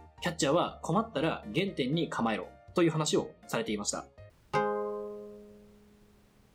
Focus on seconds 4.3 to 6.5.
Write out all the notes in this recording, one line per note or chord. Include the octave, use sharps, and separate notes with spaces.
G#3 C5